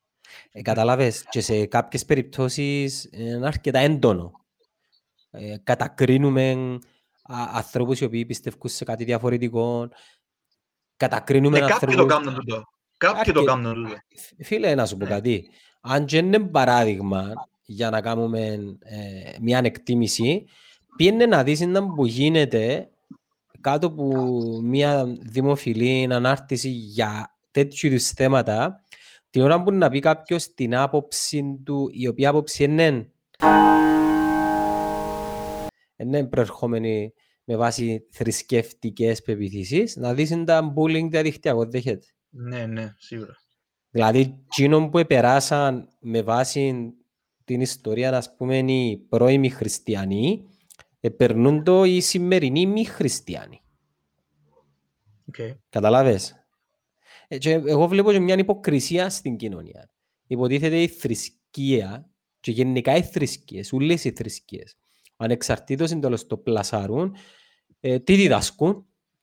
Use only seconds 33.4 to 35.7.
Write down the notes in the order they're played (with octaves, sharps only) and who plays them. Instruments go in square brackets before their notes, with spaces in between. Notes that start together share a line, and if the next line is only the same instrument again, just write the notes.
[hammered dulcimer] D#3 G#3 D#4 F#5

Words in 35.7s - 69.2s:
είναι προερχόμενη με βάση θρησκευτικές πεπιθήσεις, να δεις τα bullying διαδικτυακό, δέχεται. Ναι, ναι, σίγουρα. Δηλαδή, εκείνο που επεράσαν με βάση την ιστορία, ας πούμε, οι πρώιμοι χριστιανοί, επερνούν το οι σημερινοί μη χριστιανοί. Okay. Καταλάβες; Ε, και εγώ βλέπω και μια υποκρισία στην κοινωνία. Υποτίθεται η θρησκεία και γενικά οι θρησκείες, όλες οι θρησκείες, ανεξαρτήτως εντός το πλασάρουν, ε, τι διδάσκουν;